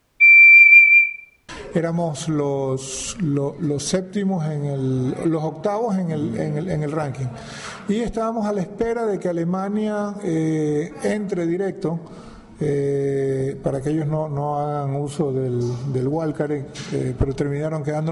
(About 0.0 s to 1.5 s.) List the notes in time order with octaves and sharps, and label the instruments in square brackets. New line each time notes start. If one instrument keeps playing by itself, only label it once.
[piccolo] D7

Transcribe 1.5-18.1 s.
éramos los, los, los, séptimos en el, los octavos en el, en el, en el ranking. Y estábamos a la espera de que Alemania eh, entre directo eh, para que ellos no, no hagan uso del, del wildcard, eh, pero terminaron quedando